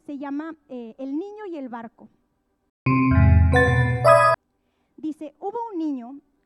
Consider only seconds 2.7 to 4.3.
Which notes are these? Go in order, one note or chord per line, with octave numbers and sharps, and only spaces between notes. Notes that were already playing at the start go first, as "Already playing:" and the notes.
C3
E2 G#2
C3 B4 F#5 A6
B2
D5 E5 B5 D#6 G#6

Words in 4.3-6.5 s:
Dice, hubo un niño